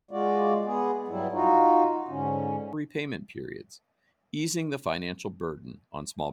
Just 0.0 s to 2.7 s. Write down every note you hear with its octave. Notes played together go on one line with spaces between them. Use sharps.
G#3 F4 F#4 D5
B3 G#4
G2 F#3 G3 E4
D#4 F4 F#4
G#2 D3 C#4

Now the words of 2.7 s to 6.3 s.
repayment periods, easing the financial burden on small